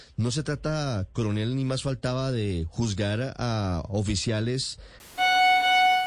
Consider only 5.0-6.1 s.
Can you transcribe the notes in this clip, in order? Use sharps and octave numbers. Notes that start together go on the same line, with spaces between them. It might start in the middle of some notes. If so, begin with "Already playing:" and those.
F#5
F#5